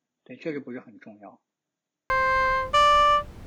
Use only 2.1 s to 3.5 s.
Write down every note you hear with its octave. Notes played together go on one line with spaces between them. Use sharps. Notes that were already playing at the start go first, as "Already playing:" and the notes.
Already playing: C5
D5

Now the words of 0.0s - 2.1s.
对，确实不是很重要。